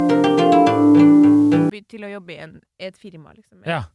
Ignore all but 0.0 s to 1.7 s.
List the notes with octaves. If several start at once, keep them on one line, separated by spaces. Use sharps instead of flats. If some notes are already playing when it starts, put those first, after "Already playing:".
Already playing: F3 D4 C5
C3 A#4
G4
F3 A3 D4 F4
E4
A2 D4
E3 G3 D4
A2
E3 G3